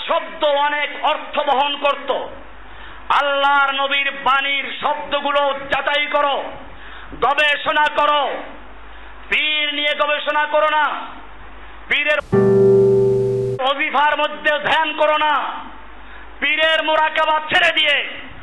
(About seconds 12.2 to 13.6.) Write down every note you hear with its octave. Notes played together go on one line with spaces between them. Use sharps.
B2 G3 A3